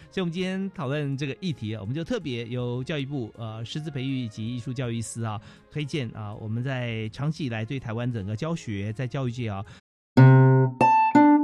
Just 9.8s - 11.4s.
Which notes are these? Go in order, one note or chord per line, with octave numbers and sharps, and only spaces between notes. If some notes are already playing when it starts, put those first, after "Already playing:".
C3
A5
D4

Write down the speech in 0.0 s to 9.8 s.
所以，我们今天讨论这个议题，我们就特别由教育部呃师资培育及艺术教教育司啊推荐啊，我们在长期以来对台湾整个教学在教育界啊，